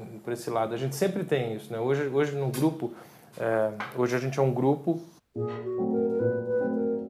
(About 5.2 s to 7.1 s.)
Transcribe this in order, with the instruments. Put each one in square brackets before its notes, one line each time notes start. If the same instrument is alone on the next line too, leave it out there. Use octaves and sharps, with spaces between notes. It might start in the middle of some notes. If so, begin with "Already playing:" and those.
[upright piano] A#2 [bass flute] G#4
[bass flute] F#4
[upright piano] F#3 A3 C4
[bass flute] A#4
A#4
[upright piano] A#2 [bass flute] B4
[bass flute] B4
[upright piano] F#3 A3 C4
[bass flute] A#4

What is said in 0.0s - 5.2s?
por esse lado. A gente sempre tem isso, né? Hoje, hoje no grupo, é, hoje a gente é um grupo